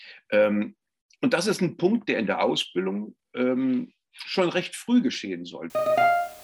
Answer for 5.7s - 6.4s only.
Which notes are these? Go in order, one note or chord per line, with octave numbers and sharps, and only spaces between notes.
D#5
D#5
F5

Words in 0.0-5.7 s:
Ähm, und das ist ein Punkt, der in der Ausbildung ähm, schon recht früh geschehen soll.